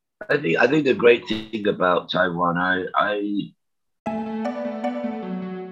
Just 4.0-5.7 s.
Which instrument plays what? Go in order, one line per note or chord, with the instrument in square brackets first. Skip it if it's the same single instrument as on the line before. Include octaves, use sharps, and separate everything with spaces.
[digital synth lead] A3 [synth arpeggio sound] E5 G#5
[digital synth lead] A3
[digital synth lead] B3 [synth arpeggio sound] D5 F#5
[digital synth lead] A3
[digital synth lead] B3 [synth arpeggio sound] D5 F#5
[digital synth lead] A3
F#3
F#3